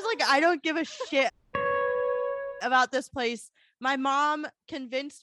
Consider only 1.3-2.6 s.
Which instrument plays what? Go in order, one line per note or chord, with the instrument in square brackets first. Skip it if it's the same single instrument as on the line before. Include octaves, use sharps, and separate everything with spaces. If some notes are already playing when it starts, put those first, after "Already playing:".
[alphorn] B4 [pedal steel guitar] C#5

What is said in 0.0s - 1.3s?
like, I don't give a shit